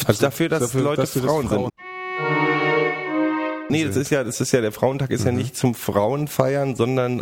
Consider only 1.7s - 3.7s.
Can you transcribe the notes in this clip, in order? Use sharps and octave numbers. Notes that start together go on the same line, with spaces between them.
F#4
D3 D#3 A#4
D#4 C5